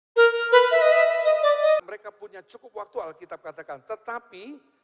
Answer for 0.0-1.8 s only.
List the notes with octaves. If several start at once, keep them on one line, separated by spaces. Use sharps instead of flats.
A#4
B4
E5
D#5
E5
D#5
D5
D#5